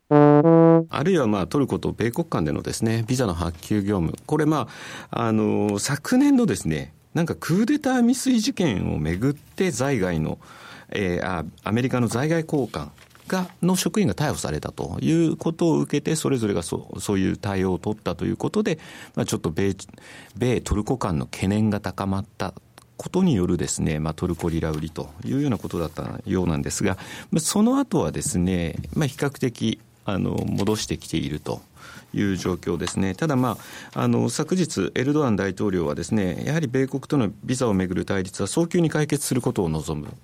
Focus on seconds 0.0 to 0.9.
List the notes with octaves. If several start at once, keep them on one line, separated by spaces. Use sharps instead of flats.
D3
E3